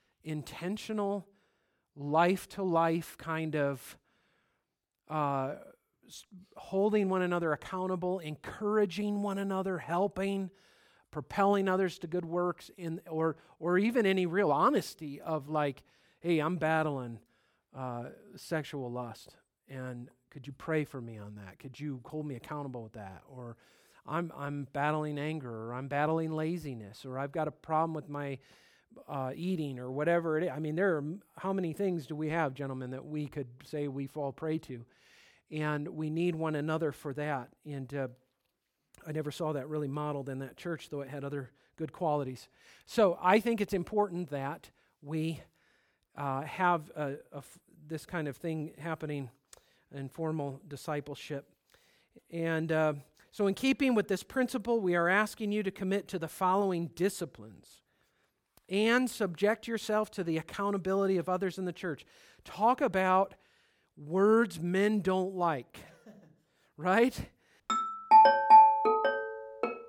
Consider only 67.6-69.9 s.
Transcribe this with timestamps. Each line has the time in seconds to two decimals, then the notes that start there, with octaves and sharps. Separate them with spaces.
67.70 E6
68.11 A5
68.25 C#5
68.50 A5
68.85 A4
69.05 C#5
69.63 A#4